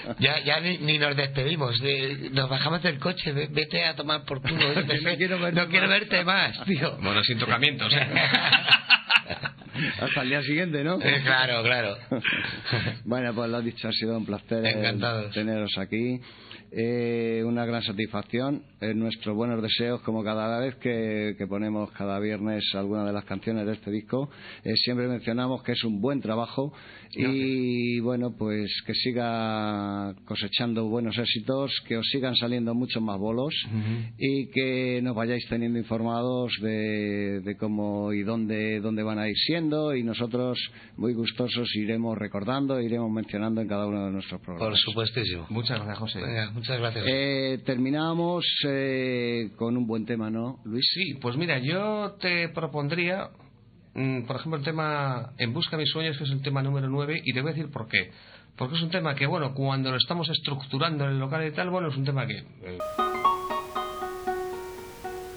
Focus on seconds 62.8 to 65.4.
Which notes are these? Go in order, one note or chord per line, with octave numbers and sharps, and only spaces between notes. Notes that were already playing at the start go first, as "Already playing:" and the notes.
Already playing: D#5
F#4 C6 D#6
C6
F#4 A#5 C#6
D#5 A#5 C#6
F#4 C6 D#6
F#4
F#4
A#4
A#4
F#4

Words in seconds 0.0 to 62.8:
ya, ya ni, ni nos despedimos, de- nos bajamos del coche, ve- vete a tomar por culo. yo quiero no quiero verte más, tío. Bueno, sin tocamientos. ¿eh? Hasta el día siguiente, ¿no? Claro, claro. Bueno, pues lo dicho, ha sido un placer eh, Encantados. teneros aquí. Eh, una gran satisfacción. Eh, nuestros buenos deseos, como cada vez que, que ponemos cada viernes alguna de las canciones de este disco, eh, siempre mencionamos que es un buen trabajo y bueno, pues que siga cosechando buenos éxitos, que os sigan saliendo muchos más bolos y que nos vayáis teniendo informados de, de cómo y dónde, dónde van a ir siendo y nosotros muy gustosos iremos recordando, iremos mencionando en cada uno de nuestros Por programas. supuestísimo. Muchas gracias, José. Venga, muchas gracias. Eh, terminamos eh, con un buen tema, ¿no, Luis? Sí, pues mira, yo te propondría, mm, por ejemplo, el tema En busca de mis sueños, que es el tema número 9, y te voy a decir por qué. Porque es un tema que, bueno, cuando lo estamos estructurando en el local y tal, bueno, es un tema que eh,